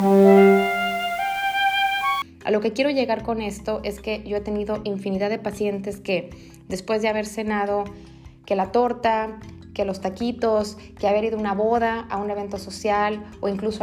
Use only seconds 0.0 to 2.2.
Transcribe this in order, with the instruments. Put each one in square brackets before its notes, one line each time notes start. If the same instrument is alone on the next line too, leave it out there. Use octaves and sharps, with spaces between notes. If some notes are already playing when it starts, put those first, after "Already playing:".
Already playing: [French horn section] G3
[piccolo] E5
F5
G5
C#6